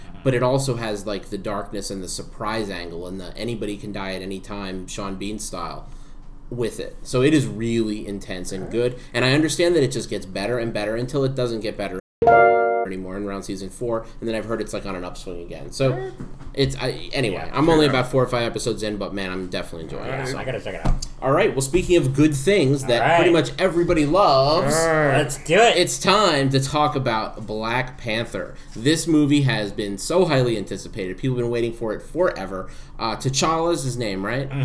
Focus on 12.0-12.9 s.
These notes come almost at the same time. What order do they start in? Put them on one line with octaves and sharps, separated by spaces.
A#4 F5 D5 F#4